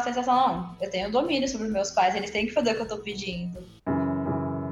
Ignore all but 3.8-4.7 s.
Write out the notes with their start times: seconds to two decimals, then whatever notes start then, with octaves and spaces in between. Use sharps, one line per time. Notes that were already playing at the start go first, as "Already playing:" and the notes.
3.87 F#2 C#3 E3
4.26 F#2 C#3 E3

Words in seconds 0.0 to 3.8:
sensação, não, eu tenho domínio sobre os meus pais, eles têm que fazer o que eu tô pedindo.